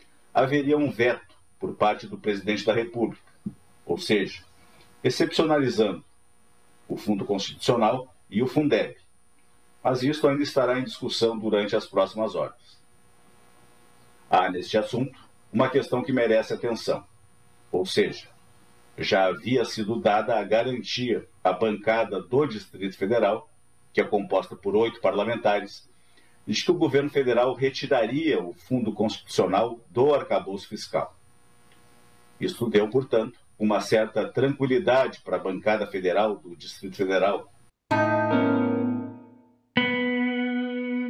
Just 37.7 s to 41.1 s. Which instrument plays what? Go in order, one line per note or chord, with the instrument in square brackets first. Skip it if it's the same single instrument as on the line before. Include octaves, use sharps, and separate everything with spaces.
[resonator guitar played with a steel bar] A2 D#4
[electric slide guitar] B3 C#4 A#4
B3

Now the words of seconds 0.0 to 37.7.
haveria um veto por parte do presidente da República, ou seja, excepcionalizando o Fundo Constitucional e o Fundeb. Mas isto ainda estará em discussão durante as próximas horas. Há neste assunto uma questão que merece atenção, ou seja, já havia sido dada a garantia à bancada do Distrito Federal, que é composta por oito parlamentares, de que o governo federal retiraria o fundo constitucional do arcabouço fiscal. Isso deu, portanto, uma certa tranquilidade para a bancada federal do Distrito Federal